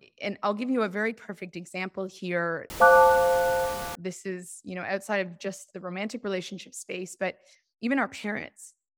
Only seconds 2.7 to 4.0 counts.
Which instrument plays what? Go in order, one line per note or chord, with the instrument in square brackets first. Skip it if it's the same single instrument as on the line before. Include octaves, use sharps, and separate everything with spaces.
[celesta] C5 F5 A5 D6 F#6